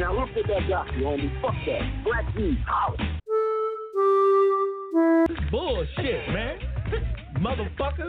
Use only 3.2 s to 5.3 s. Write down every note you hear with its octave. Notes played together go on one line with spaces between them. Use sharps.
A4
G4
E4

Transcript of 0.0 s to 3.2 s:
Now look at that guy, you homie. Fuck that. Black D, holla.